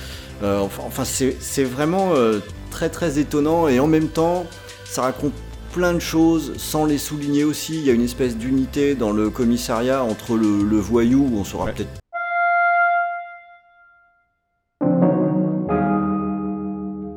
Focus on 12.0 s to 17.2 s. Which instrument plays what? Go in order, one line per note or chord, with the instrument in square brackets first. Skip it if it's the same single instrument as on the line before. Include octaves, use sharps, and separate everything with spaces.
[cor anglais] F5
[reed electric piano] C#3 F3 C4 D4
D#3 F#3 B3 D#4 C#5
D#2 G3 D#4 G#4 F5 D#6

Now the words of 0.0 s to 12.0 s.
Euh, enfin, c'est vraiment très très étonnant et en même temps, ça raconte plein de choses sans les souligner aussi. Il y a une espèce d'unité dans le commissariat entre le, voyou, on saura peut-être